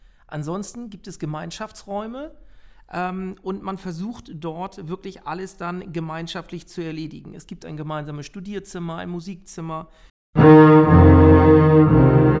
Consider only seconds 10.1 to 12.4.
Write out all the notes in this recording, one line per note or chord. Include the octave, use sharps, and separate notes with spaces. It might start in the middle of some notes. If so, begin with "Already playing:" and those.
D#3
F2 C3 D#3
C#2 C3 D#3